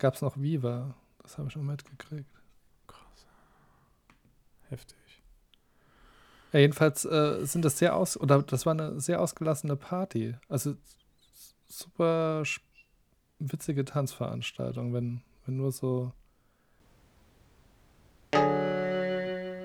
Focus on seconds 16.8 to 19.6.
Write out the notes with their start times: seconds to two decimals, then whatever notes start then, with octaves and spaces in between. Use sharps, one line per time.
18.33 D3 F#3 G#4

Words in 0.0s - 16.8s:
gab es noch Viva. Das habe ich schon mitgekriegt. Krass. Heftig. Ja, jedenfalls äh, sind das sehr aus oder das war eine sehr ausgelassene Party. Also super witzige Tanzveranstaltung, wenn, wenn nur so